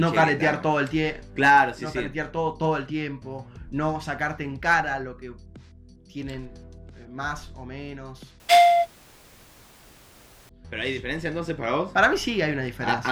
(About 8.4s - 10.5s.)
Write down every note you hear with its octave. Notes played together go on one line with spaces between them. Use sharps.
F5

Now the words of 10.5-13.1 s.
Pero hay diferencia entonces para vos. Para mí sí hay una Ah, diferencia.